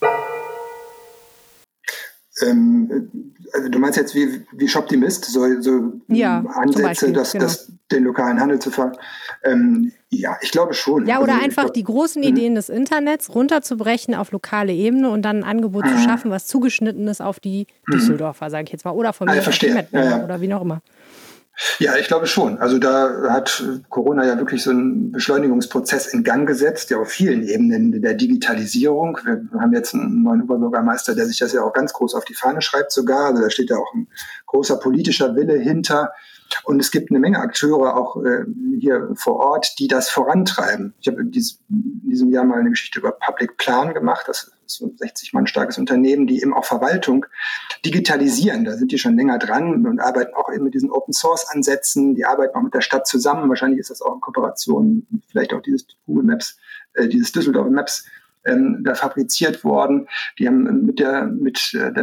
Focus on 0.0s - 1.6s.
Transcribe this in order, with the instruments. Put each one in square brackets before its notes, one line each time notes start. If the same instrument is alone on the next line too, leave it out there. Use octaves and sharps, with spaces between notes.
[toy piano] A4 A#4 C5 F5 A5 A#5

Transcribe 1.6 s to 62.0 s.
Ähm, also du meinst jetzt wie, wie Shoptimist, so, so ja, Ansätze, das, genau. das, den lokalen Handel zu ver... Ähm, ja, ich glaube schon. Ja, oder also, einfach glaub, die großen mhm. Ideen des Internets runterzubrechen auf lokale Ebene und dann ein Angebot zu mhm. schaffen, was zugeschnitten ist auf die mhm. Düsseldorfer, sage ich jetzt mal, oder von ah, mir verstehe. Ja, ja. oder wie auch immer. Ja, ich glaube schon. Also da hat Corona ja wirklich so einen Beschleunigungsprozess in Gang gesetzt, ja auf vielen Ebenen der Digitalisierung. Wir haben jetzt einen neuen Oberbürgermeister, der sich das ja auch ganz groß auf die Fahne schreibt sogar. Also da steht ja auch ein großer politischer Wille hinter. Und es gibt eine Menge Akteure auch äh, hier vor Ort, die das vorantreiben. Ich habe in diesem Jahr mal eine Geschichte über Public Plan gemacht. Das 60 Mann starkes Unternehmen, die eben auch Verwaltung digitalisieren. Da sind die schon länger dran und arbeiten auch eben mit diesen Open Source Ansätzen. Die arbeiten auch mit der Stadt zusammen. Wahrscheinlich ist das auch in Kooperation, vielleicht auch dieses Google Maps, äh, dieses Düsseldorf Maps ähm, da fabriziert worden. Die haben mit der, mit der